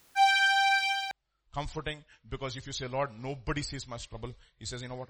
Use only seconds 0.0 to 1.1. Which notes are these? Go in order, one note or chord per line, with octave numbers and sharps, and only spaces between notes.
G5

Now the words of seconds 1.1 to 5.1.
Comforting because if you say, Lord, nobody sees my trouble, He says, you know what,